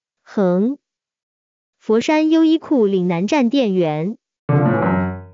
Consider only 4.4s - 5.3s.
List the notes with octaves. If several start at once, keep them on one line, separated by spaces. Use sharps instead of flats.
D3
F3
A2
E3
F#2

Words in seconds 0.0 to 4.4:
恒。佛山优衣库岭南站店员。